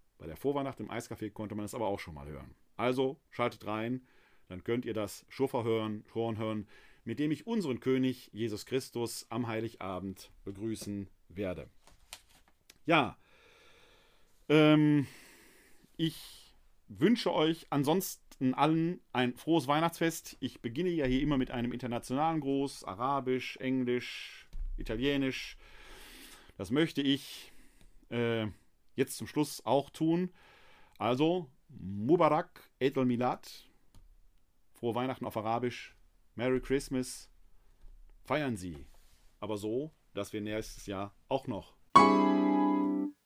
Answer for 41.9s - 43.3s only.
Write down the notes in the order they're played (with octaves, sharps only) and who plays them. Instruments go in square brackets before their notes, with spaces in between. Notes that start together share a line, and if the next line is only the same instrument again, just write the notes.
[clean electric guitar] G3 C4 E4 [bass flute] D4 [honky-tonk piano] G#4 B5 [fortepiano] C#6